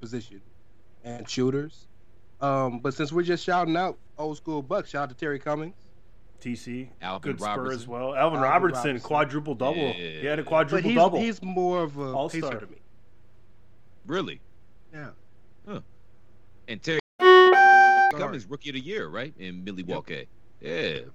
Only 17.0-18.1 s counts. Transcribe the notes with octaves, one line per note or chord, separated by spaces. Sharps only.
F#4
G5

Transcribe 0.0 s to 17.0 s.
position and shooters. Um, but since we're just shouting out old school Bucks, shout out to Terry Cummings. TC, Alvin good spur as well. Alvin, Alvin Robertson, Robertson. quadruple double. Yeah. He had a But quadruple he's, double. he's more of a All-star. pacer to me. Really? Yeah. Huh. And Terry